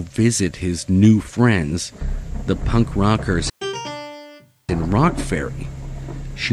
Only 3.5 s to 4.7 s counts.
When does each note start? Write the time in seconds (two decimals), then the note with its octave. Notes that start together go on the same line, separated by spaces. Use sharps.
3.62 G4
3.73 A#4
3.85 D4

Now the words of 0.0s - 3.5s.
visit his new friends, the punk rockers